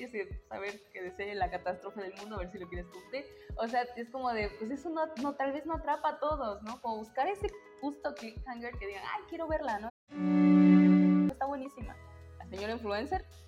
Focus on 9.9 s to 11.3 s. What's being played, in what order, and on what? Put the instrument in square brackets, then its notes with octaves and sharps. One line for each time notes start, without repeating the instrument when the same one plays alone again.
[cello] F#3 D4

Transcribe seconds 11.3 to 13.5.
Está buenísima. La señora influencer,